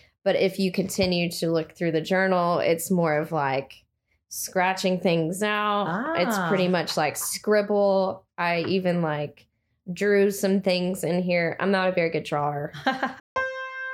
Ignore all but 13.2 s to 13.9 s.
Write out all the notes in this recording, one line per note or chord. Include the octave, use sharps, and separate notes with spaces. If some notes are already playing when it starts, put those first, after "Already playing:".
C5